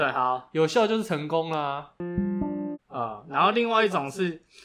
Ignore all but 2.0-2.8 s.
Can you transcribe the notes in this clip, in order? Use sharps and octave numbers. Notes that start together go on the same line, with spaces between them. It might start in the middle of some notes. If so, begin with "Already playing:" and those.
Already playing: F3
G3
D4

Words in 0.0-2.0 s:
对，好，有笑就是成功啦。